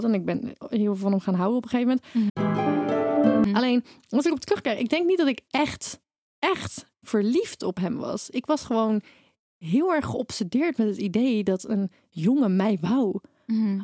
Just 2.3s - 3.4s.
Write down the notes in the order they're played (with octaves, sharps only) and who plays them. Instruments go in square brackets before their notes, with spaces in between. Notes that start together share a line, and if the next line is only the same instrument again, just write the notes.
[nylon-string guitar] E3 G#3 G4
F4 G#4 G5
[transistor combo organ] D4
[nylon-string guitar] A4 E5
A3 C5